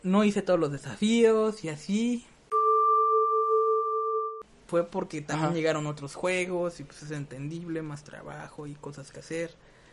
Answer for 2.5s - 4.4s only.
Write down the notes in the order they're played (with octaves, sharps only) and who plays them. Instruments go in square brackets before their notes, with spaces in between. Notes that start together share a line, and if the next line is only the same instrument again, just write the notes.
[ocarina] A4 [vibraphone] D6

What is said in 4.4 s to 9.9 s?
Fue porque también Ajá. llegaron otros juegos y pues es entendible, más trabajo y cosas que hacer.